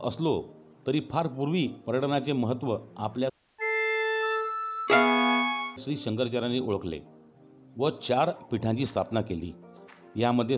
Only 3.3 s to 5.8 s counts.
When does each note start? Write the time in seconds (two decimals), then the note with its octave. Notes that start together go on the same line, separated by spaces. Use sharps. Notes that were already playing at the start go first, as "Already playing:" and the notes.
3.61 A4 A5 C7
4.22 E6
4.90 B3 G#4 E5 F5 G#5 C#6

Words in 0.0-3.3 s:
असलो तरी फार पूर्वी पर्यटनाचे महत्त्व आपल्या